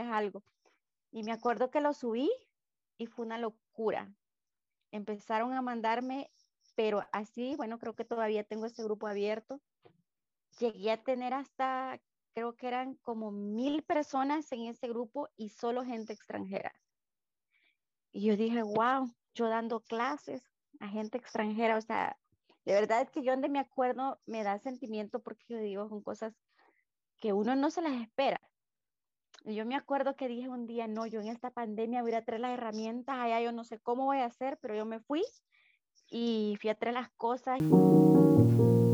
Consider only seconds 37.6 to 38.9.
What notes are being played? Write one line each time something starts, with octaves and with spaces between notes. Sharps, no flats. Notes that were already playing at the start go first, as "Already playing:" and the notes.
Already playing: D#3
F#3 A#3 C#4
D#3
F#3 A#3 C#4
A#2
F3 A#3